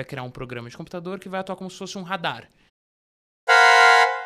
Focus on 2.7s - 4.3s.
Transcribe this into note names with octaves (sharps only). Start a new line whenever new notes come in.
A#4 C5 F5 F#5 G#5 B5